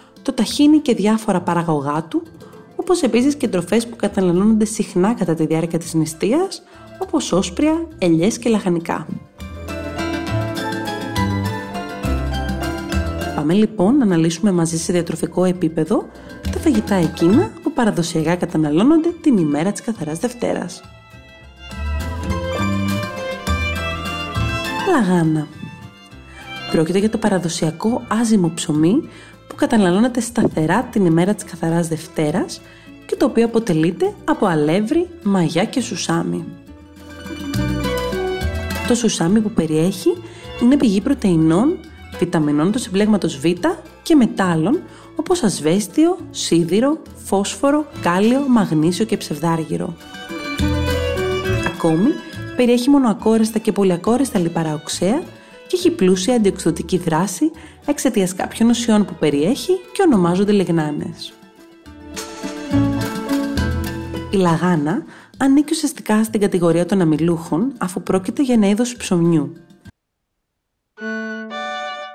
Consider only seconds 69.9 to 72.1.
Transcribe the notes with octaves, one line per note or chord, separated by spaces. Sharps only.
A3 F#6
D5 F#5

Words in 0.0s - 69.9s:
το ταχίνι και διάφορα παραγωγά του, όπως επίσης και τροφές που καταναλώνονται συχνά κατά τη διάρκεια της νηστείας, όπως όσπρια, ελιές και λαχανικά. Πάμε λοιπόν να αναλύσουμε μαζί σε διατροφικό επίπεδο τα φαγητά εκείνα που παραδοσιακά καταναλώνονται την ημέρα της Καθαράς Δευτέρας. Λαγάνα Πρόκειται για το παραδοσιακό άζυμο ψωμί που καταναλώνεται σταθερά την ημέρα της Καθαράς Δευτέρας και το οποίο αποτελείται από αλεύρι, μαγιά και σουσάμι. Το σουσάμι που περιέχει είναι πηγή πρωτεϊνών, βιταμινών του συμπλέγματος Β και μετάλλων όπως ασβέστιο, σίδηρο, φόσφορο, κάλιο, μαγνήσιο και ψευδάργυρο. Ακόμη, περιέχει μονοακόρεστα και πολυακόρεστα λιπαρά οξέα και έχει πλούσια αντιοξυδοτική δράση εξαιτίας κάποιων ουσιών που περιέχει και ονομάζονται λιγνάνες. Η λαγάνα ανήκει ουσιαστικά στην κατηγορία των αμυλούχων αφού πρόκειται για ένα είδος ψωμιού.